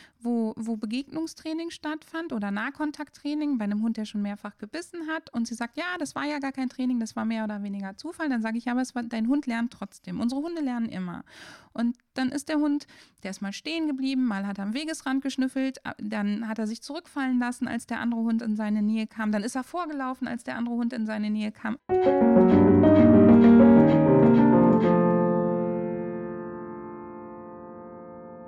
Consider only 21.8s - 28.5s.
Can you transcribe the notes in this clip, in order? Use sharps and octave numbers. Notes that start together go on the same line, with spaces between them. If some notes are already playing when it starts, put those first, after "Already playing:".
F#4
C#4
A#3
F#3
G2
G2
D#4
A#2
G3
A#3
A#3
C#4
D#3
D#3
C3
A#3
D4
F3
A3
F3